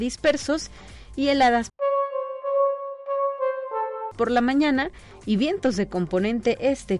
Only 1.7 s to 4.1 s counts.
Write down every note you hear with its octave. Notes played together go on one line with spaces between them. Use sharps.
C#5
C5
C#5
C#5
C5
A4